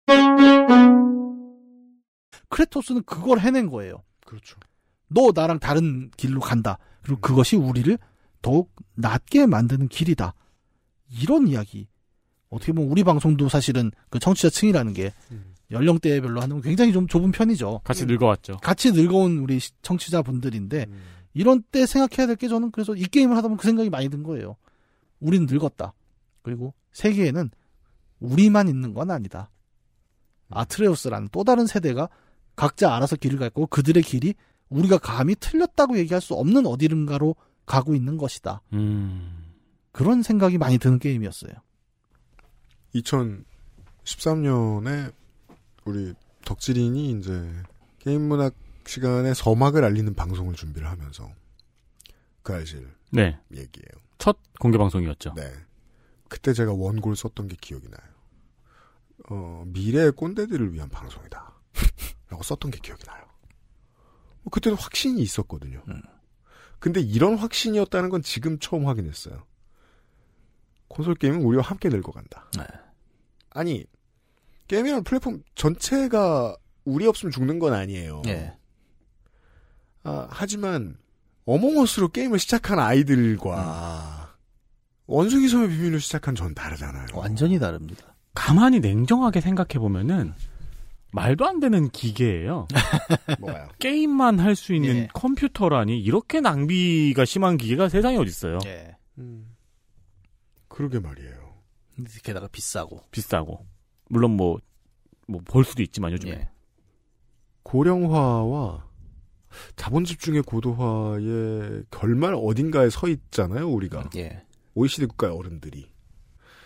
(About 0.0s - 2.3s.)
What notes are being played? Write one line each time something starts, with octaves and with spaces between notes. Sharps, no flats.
C#4
C#4
B3